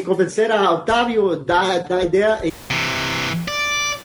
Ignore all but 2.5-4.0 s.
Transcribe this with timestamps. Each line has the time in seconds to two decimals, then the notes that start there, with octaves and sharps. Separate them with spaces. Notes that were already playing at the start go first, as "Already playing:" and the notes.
2.70 C3 E3
3.48 D5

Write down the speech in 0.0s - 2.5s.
convencer a Otávio da, da ideia,